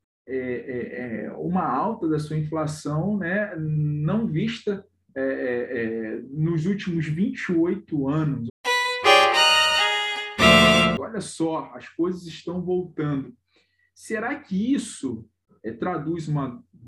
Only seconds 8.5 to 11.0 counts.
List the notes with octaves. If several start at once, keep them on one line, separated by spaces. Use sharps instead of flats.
B4
F4 G4 G#4 C#5 D5 G5
D#5 A#5 F6 F#6
G#4
D2 A#2 F3 E5 D6 F6